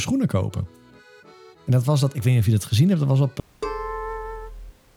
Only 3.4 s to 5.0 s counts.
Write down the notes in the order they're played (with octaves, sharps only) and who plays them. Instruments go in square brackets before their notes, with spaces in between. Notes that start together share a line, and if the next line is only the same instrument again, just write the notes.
[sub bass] E1 [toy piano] G#4 [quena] A4 [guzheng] C5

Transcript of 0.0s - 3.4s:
schoenen kopen. En dat was dat, ik weet niet of je dat gezien hebt, dat was op,